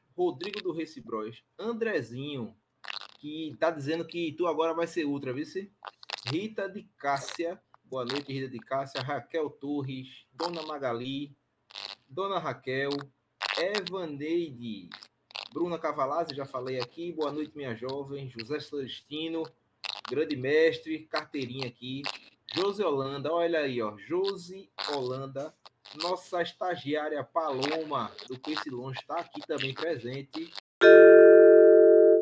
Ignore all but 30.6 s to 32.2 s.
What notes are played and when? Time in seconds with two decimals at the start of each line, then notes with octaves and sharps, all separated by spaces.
30.81 F4 G4 A4 D#5